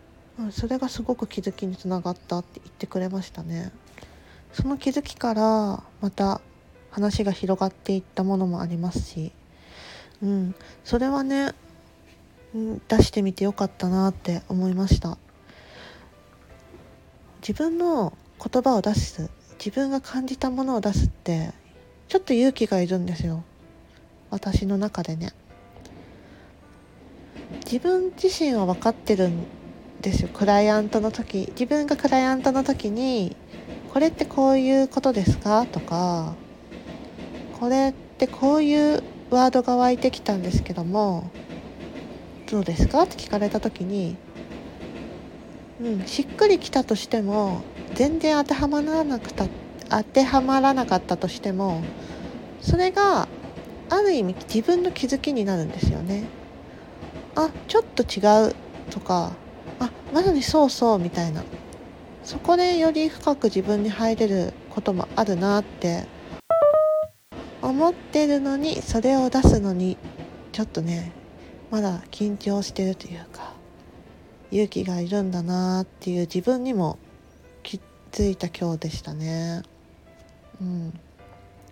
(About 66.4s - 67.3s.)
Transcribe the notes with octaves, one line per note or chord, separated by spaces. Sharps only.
E5
D5
D#5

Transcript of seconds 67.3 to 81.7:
思ってるのにそれを出すのにちょっとねまだ緊張してるというか。勇気がいるんだなっていう自分にも気づいた今日でしたね。うん。